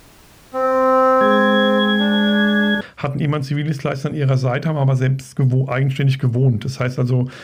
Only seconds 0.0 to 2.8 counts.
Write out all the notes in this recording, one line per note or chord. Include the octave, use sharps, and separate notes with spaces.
C4
G#3 G#6
D4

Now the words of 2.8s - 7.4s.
hatten immer einen Zivildienstleister an ihrer Seite, haben aber selbst gewo eigenständig gewohnt. Das heißt also,